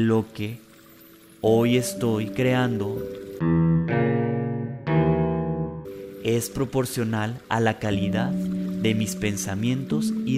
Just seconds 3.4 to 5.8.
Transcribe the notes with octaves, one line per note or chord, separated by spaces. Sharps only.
E2
A#2 C#3 A#3
D#2 E3